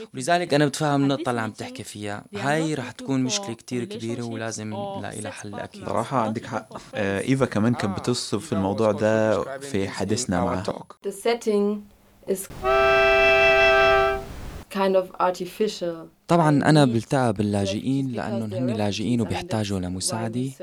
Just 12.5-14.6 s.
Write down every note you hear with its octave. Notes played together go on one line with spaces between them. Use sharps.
G4 E5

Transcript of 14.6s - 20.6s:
طبعا أنا بلتقى باللاجئين لأنهم هن لاجئين وبيحتاجوا لمساعدة.